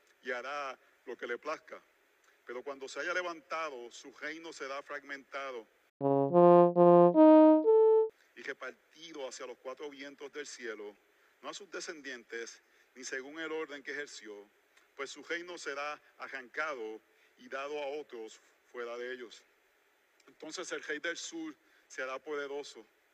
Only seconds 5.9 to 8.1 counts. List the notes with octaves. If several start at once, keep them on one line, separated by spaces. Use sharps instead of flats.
C#3
F3
F3
D#4
A4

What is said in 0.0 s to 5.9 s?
y hará lo que le plazca. Pero cuando se haya levantado, su reino será fragmentado